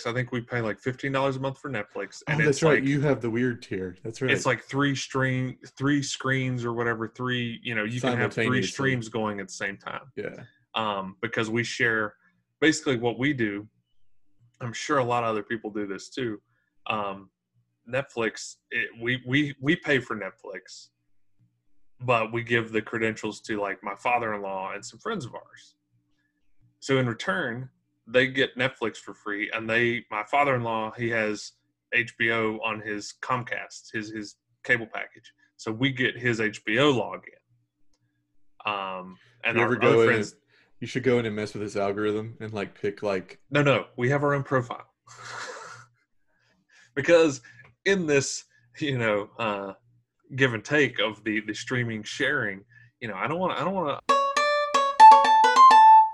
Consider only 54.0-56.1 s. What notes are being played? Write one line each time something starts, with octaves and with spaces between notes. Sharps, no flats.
C#5
D5
C#5
A5
C#5
A5
B4
C6
A5